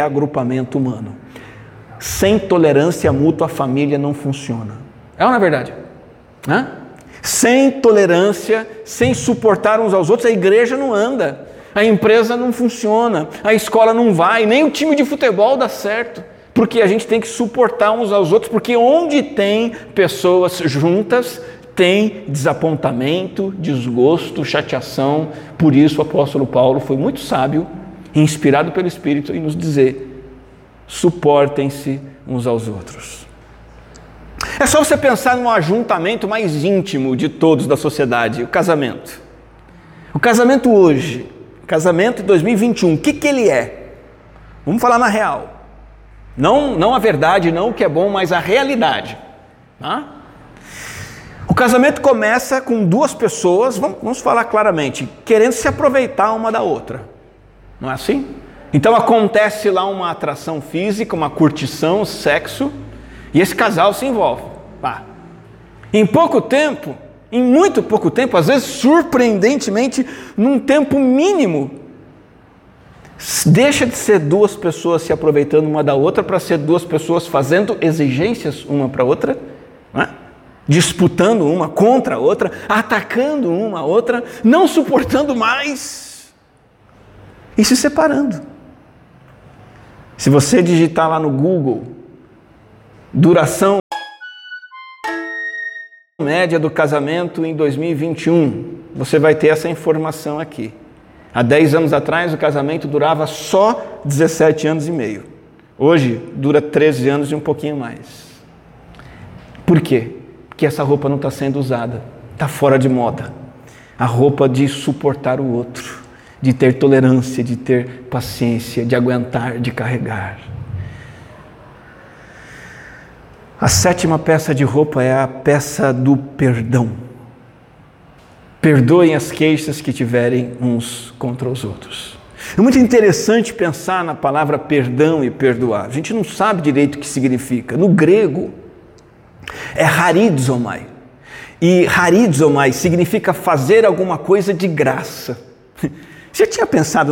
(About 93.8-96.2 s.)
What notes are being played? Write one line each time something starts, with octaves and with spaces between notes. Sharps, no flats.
G#5
F#6
C6
E4 A4 A#6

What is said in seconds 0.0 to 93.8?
agrupamento humano. Sem tolerância mútua, a família não funciona. É ou não é verdade? Hã? Sem tolerância, sem suportar uns aos outros, a igreja não anda, a empresa não funciona, a escola não vai, nem o time de futebol dá certo, porque a gente tem que suportar uns aos outros, porque onde tem pessoas juntas, tem desapontamento, desgosto, chateação. Por isso o apóstolo Paulo foi muito sábio, inspirado pelo Espírito, em nos dizer: suportem-se uns aos outros. É só você pensar no ajuntamento mais íntimo de todos da sociedade, o casamento. O casamento hoje, casamento de 2021, o que, que ele é? Vamos falar na real. Não, não a verdade, não o que é bom, mas a realidade. Tá? O casamento começa com duas pessoas, vamos, vamos falar claramente, querendo se aproveitar uma da outra. Não é assim? Então acontece lá uma atração física, uma curtição, sexo, e esse casal se envolve. Pá. Em pouco tempo, em muito pouco tempo, às vezes surpreendentemente, num tempo mínimo, deixa de ser duas pessoas se aproveitando uma da outra para ser duas pessoas fazendo exigências uma para outra, é? disputando uma contra a outra, atacando uma a outra, não suportando mais e se separando. Se você digitar lá no Google Duração